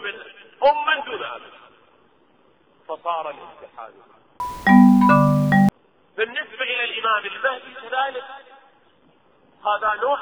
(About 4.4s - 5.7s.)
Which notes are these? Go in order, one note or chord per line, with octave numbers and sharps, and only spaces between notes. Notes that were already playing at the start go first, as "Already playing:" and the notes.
Already playing: B5
G3 B3
B5
D3 D6
G3